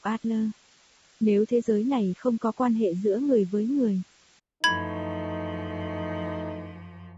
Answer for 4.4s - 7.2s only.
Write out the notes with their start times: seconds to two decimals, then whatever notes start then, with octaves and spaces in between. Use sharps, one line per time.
4.64 F#2 E3 F3 A3 D#4 B5 G#6